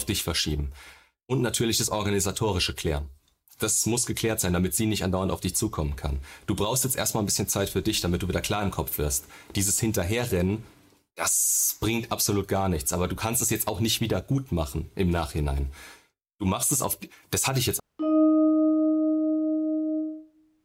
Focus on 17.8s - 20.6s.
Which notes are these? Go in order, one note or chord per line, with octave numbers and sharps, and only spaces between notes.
D#4 D#5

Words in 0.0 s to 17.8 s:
dich verschieben. Und natürlich das Organisatorische klären das muss geklärt sein, damit sie nicht andauernd auf dich zukommen kann. Du brauchst jetzt erstmal ein bisschen Zeit für dich, damit du wieder klar im Kopf wirst. Dieses Hinterherrennen, das bringt absolut gar nichts. Aber du kannst es jetzt auch nicht wieder gut machen im Nachhinein. Du machst es auf, das hatte ich jetzt